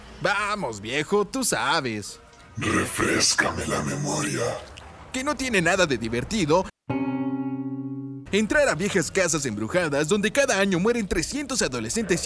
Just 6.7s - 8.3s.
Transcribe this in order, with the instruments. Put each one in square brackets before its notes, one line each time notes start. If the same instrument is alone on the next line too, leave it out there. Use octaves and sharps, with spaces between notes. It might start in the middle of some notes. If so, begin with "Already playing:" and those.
[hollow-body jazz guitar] C3 C#4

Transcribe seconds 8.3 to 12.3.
entrar a viejas casas embrujadas donde cada año mueren 300 adolescentes